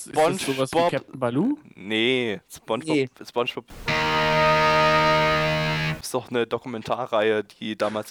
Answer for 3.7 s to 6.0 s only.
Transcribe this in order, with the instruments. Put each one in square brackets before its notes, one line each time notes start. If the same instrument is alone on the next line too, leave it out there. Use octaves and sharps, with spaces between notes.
[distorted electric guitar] D#2 [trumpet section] D#4 A#4 D#5